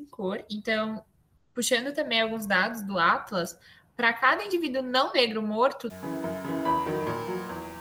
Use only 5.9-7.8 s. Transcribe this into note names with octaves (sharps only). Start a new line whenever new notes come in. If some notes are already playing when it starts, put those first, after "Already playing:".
Already playing: F#2
C#3 E3
F#2
C#3 E3
E2 B5
D#3 F#3
A#2
F#3
E2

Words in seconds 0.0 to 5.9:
em cor. Então, puxando também alguns dados do Atlas, para cada indivíduo não negro morto,